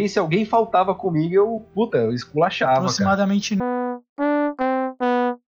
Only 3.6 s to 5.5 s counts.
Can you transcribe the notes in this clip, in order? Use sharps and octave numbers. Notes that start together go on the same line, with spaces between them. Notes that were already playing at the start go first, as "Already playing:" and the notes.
Already playing: B3
D4
C4
B3